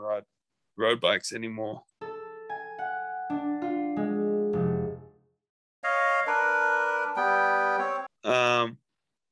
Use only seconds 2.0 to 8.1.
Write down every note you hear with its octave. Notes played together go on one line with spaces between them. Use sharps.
A4
G#5
F#5
D4
F4
G#3
F1
C#5 D#5 F5
D4 A#4 B4
G3 B3 G5
C4 C#5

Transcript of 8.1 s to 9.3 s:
Um